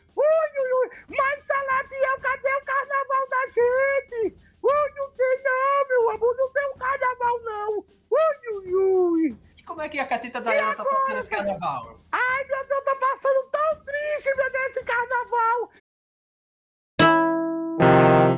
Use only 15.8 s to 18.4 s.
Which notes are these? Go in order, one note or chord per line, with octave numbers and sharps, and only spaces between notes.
E4 E5
C3 D#3 F3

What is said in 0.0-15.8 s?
Ui, ui, ui! Mas, Salatiel, cadê o carnaval da gente? Ui, não tem não, meu amor, não tem um carnaval não. Ui, ui, ui. Como é que a Catita Dayana tá passando esse carnaval? Ai, meu Deus, tô passando tão triste, meu Deus, esse carnaval.